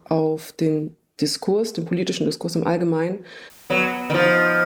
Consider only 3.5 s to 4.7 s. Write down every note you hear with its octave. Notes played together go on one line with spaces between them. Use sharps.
F#3 B3
D#3
F3 D#4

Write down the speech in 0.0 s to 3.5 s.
auf den Diskurs, den politischen Diskurs im Allgemeinen